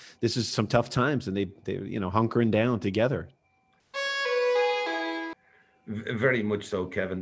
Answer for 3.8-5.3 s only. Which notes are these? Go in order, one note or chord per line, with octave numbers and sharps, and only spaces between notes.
C#5
B4
G#4
E4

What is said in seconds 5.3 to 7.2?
Very much so, Kevin.